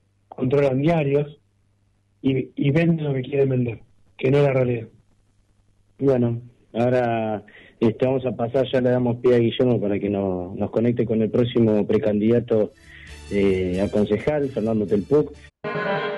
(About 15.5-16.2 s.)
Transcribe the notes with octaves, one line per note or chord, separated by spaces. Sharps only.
G#3 A#3
F#3 G#3
G3 A3
G#3 A#3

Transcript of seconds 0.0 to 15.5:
controlan diarios y, y venden lo que quieren vender, que no es la realidad. Bueno, ahora este, vamos a pasar, ya le damos pie a Guillermo para que no- nos conecte con el próximo precandidato eh, a concejal, Fernando Telpuc,